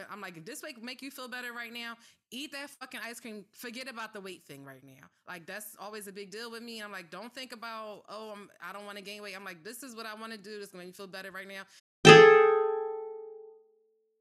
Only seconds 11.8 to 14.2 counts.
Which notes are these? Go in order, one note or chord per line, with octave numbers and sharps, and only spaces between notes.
G#4 A4 G5